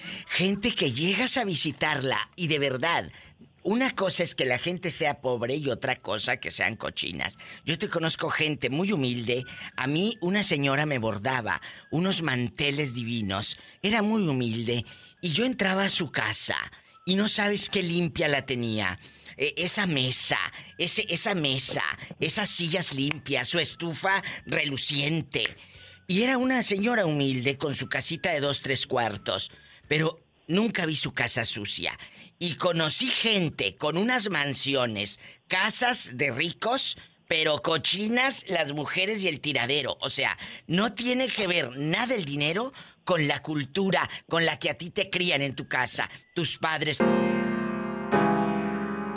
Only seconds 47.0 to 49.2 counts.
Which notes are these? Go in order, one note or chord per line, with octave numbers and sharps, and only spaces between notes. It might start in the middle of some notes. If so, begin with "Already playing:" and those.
Already playing: C#2 C3 F3 A#3 C5
C#2 C#3 E3 G3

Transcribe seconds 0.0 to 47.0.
Gente que llegas a visitarla y de verdad, una cosa es que la gente sea pobre y otra cosa que sean cochinas. Yo te conozco gente muy humilde. A mí una señora me bordaba unos manteles divinos. Era muy humilde y yo entraba a su casa y no sabes qué limpia la tenía. E- esa mesa, ese, esa mesa, esas sillas limpias, su estufa reluciente. Y era una señora humilde con su casita de dos, tres cuartos. Pero nunca vi su casa sucia. Y conocí gente con unas mansiones, casas de ricos, pero cochinas las mujeres y el tiradero. O sea, no tiene que ver nada el dinero con la cultura con la que a ti te crían en tu casa, tus padres,